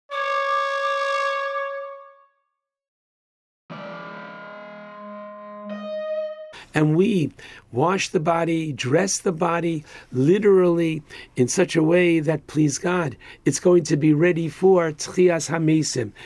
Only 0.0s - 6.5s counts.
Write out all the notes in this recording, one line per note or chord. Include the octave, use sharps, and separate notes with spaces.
C#5 D6
G#3 D5
D#5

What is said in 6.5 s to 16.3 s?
and we wash the body, dress the body, literally in such a way that please God. It's going to be ready for tchias hamesim.